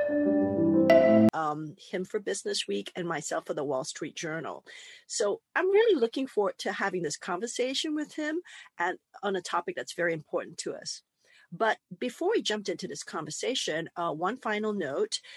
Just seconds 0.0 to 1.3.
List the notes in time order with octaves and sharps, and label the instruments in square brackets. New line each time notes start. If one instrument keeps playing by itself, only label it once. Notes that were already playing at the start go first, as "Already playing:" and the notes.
Already playing: [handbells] D5
[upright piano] D4
G3
G2
E3
C4
[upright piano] C4 [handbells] E5
[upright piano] A2